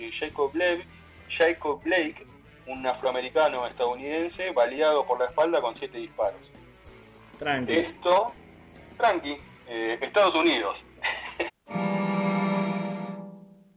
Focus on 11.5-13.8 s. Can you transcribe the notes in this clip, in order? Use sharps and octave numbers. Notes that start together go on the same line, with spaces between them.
E3 F3 G3 G#3 A#3 D4